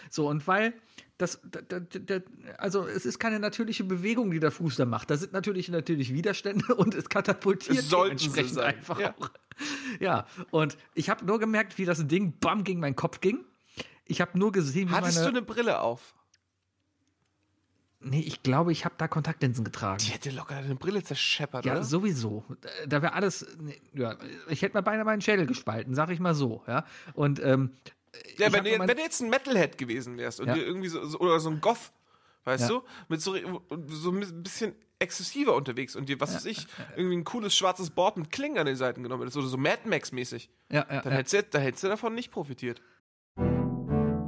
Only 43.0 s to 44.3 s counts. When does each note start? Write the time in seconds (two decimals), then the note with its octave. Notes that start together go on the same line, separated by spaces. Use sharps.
43.38 F1 F2 E3 G3 B3
43.87 E2 D3 A3